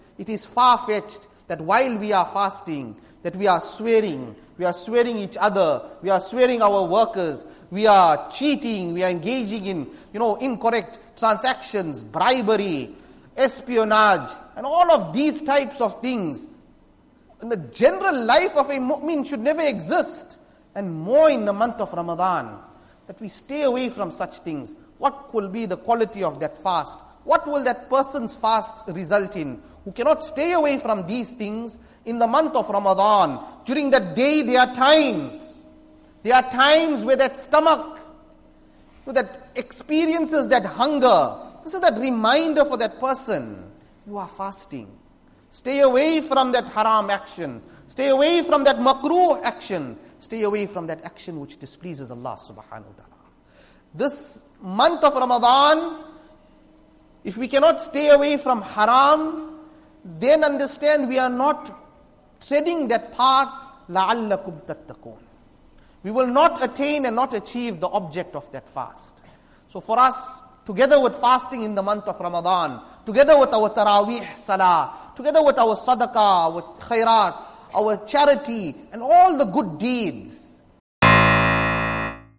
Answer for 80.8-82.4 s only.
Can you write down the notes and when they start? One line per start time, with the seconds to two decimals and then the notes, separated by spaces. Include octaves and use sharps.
81.02 A1 C6